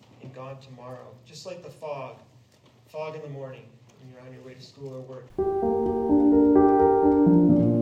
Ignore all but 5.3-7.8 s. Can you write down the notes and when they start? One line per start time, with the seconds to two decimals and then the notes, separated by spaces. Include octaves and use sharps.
5.38 G4
5.62 A#3
5.86 G4
6.09 D4
6.32 A#4
6.55 G4
6.79 A#4
7.03 D4
7.26 F3
7.49 A#2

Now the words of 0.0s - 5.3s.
and gone tomorrow. Just like the fog, fog in the morning when you're on your way to school or work.